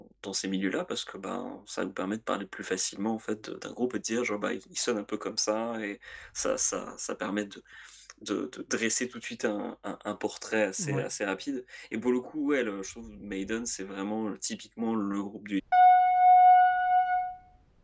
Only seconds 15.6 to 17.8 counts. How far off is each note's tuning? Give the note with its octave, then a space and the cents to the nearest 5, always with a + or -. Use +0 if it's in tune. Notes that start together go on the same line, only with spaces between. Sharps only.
F#5 -20